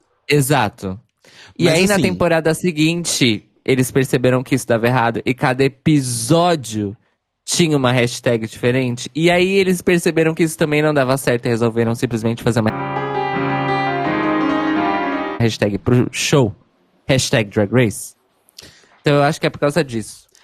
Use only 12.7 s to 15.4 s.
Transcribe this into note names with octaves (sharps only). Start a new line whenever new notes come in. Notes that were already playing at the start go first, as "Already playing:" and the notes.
Already playing: F2 C#3 G3
G4
G#4
G4
F2 C#3 G3
G4
G4
F4
F2 D#3 G#3 D#4
D#4
C#4
D#4
C#4
D#4
G2 G3 F4
G4
F4
C#4
D#4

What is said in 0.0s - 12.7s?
Exato. E Mas aí, na assim- temporada seguinte, eles perceberam que isso dava errado. E cada episódio tinha uma hashtag diferente. E aí, eles perceberam que isso também não dava certo e resolveram simplesmente fazer uma